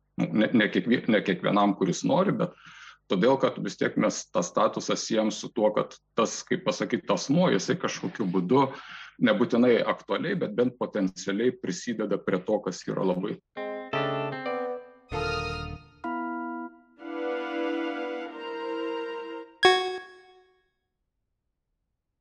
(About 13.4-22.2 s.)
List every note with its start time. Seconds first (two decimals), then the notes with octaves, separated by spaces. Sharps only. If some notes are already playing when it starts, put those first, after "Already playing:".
13.57 G#3 C4
13.93 C#3 A3 D4 G4 A4 D#5
14.32 C4
14.46 B3 D5
15.12 D#1 D3 A3 F4 A4 A#4 D#6 F6
16.04 B3 E4 F5 B5 F6
17.02 B3 D4 E4 B4 F5 F#5
18.30 E4 A#4 C5 A#5
19.63 F#4 G#6